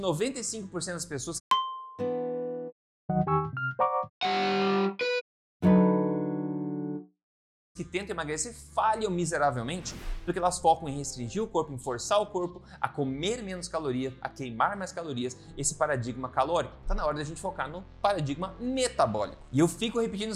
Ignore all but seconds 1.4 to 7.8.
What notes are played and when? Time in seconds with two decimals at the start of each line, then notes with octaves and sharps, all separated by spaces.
1.51 C6
1.99 E3 B3 D4
3.09 D2 D#3 F#3 D#5 F#5
3.26 E2 D#3 G4 G#5 C#6 E6
3.53 C3 F6
3.79 C5 D5 F#5 A#5 C#6 D6
4.23 G3 F#5
5.01 B4
5.62 D3 F#3 D#4 A4 B4